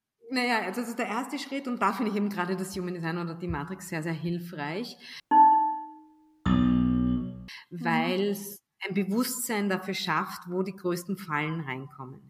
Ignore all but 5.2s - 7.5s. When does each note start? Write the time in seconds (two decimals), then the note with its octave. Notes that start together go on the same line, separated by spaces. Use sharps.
5.31 D#4
6.46 B1 D#6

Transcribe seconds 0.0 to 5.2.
Naja, also das ist der erste Schritt und da finde ich eben gerade das Human Design oder die Matrix sehr, sehr hilfreich,